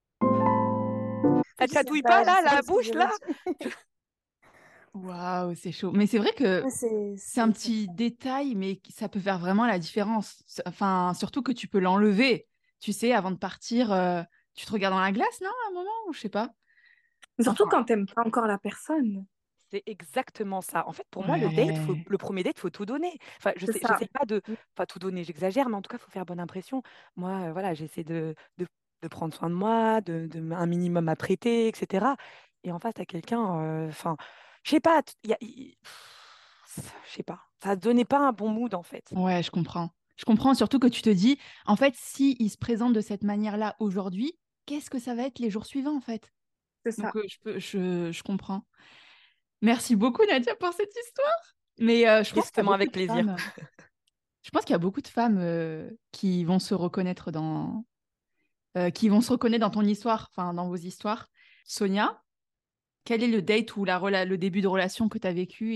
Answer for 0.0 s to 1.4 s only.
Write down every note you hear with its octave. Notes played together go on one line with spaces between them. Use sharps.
A2 G3 C4 C6
A5
B5
D3 F3 B3 D4